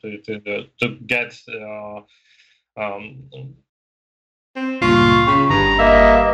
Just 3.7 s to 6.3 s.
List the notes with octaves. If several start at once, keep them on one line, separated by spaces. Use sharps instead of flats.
C4
C#2 G2 A#2 F4 C#6
C#3 G5 B5 B6
G1 G2 D3 A#5 D#6
A#3 D#5 E5